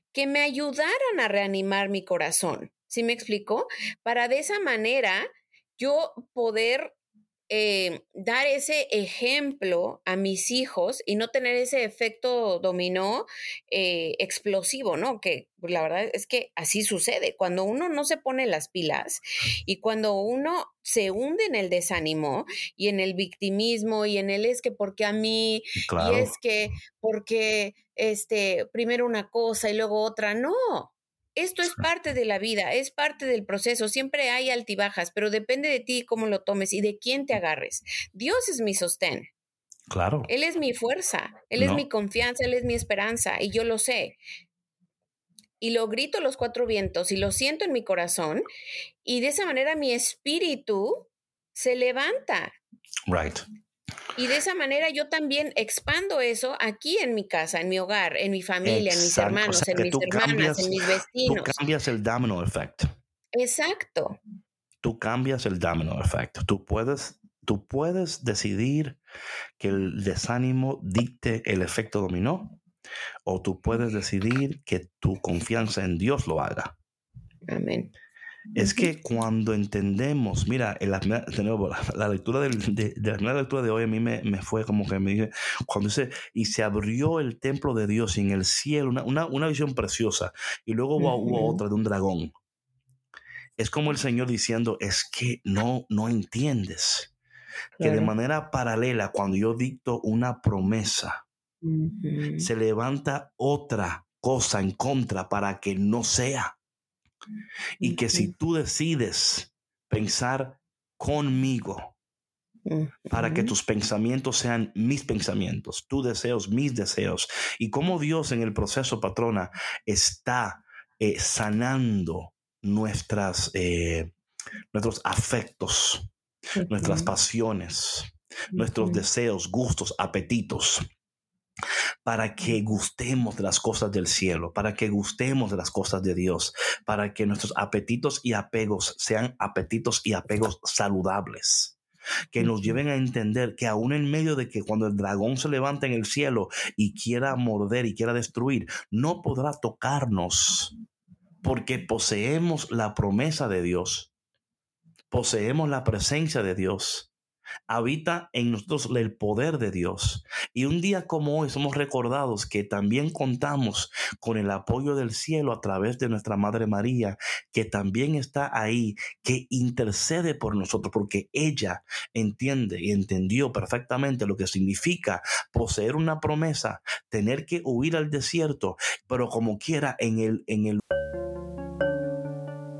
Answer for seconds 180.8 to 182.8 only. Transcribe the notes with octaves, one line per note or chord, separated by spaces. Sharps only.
D2 C#5
F3
F3
C#4
D3 C#5
D3
D3
D4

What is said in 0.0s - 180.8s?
que me ayudaran a reanimar mi corazón. ¿Sí me explico? Para de esa manera yo poder eh, dar ese ejemplo a mis hijos y no tener ese efecto dominó eh, explosivo, ¿no? Que la verdad es que así sucede. Cuando uno no se pone las pilas y cuando uno se hunde en el desánimo y en el victimismo y en el es que porque a mí y es que porque este primero una cosa y luego otra, no. Esto es parte de la vida, es parte del proceso, siempre hay altibajas, pero depende de ti cómo lo tomes y de quién te agarres. Dios es mi sostén. Claro. Él es mi fuerza, Él es mi confianza, Él es mi esperanza y yo lo sé. Y lo grito a los cuatro vientos y lo siento en mi corazón y de esa manera mi espíritu se levanta. Right. Y de esa manera yo también expando eso aquí en mi casa, en mi hogar, en mi familia, en mis hermanos, en mis hermanas, en mis vecinos. Tú cambias el domino effect. Exacto. Tú cambias el domino effect. Tú puedes, tú puedes decidir que el desánimo dicte el efecto dominó o tú puedes decidir que tu confianza en Dios lo haga. Amén. Es que cuando entendemos, mira, la, la, lectura de, la primera lectura de hoy a mí me, fue como que me dije, cuando dice, y se abrió el templo de Dios en el cielo, una, visión preciosa, y luego hubo, otra de un dragón. Es como el Señor diciendo, es que no, no entiendes que de manera paralela, cuando yo dicto una promesa, se levanta otra cosa en contra para que no sea. Y que si tú decides pensar conmigo, para que tus pensamientos sean mis pensamientos, tus deseos, mis deseos, y cómo Dios en el proceso, patrona, está eh, sanando nuestras, eh, nuestros afectos, nuestras pasiones, nuestros deseos, gustos, apetitos para que gustemos de las cosas del cielo, para que gustemos de las cosas de Dios, para que nuestros apetitos y apegos sean apetitos y apegos saludables. Que nos lleven a entender que aún en medio de que cuando el dragón se levanta en el cielo y quiera morder y quiera destruir, no podrá tocarnos porque poseemos la promesa de Dios, poseemos la presencia de Dios habita en nosotros el poder de Dios. Y un día como hoy somos recordados que también contamos con el apoyo del cielo a través de nuestra Madre María, que también está ahí, que intercede por nosotros, porque ella entiende y entendió perfectamente lo que significa poseer una promesa, tener que huir al desierto, pero como quiera, en el, en el